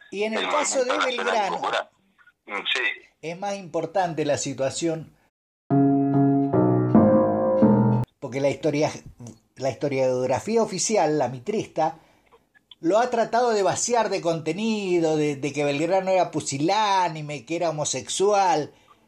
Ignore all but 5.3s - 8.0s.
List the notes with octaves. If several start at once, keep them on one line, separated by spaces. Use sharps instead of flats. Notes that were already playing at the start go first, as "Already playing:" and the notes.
C#3
C#3
B1
G#1
E1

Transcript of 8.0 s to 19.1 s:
porque la historia la historiografía oficial, la mitrista, lo ha tratado de vaciar de contenido, de, que Belgrano era pusilánime, que era homosexual.